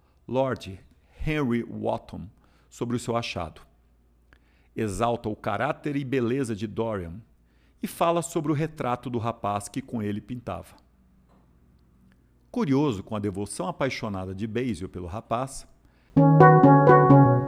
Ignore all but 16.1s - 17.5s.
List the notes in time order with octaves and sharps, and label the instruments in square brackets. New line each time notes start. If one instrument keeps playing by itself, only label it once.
[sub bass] D#3 [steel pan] C#4
[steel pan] F#4 B4
[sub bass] D3 [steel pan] C#4
[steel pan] F#4 B4
[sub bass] C#3 [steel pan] C#4
[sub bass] B2